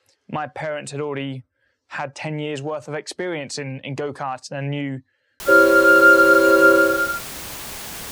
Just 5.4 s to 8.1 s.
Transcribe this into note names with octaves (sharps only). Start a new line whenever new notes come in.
C3 E4 C#5 F6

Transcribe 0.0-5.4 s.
my parents had already had ten years worth of experience in in go karts and knew,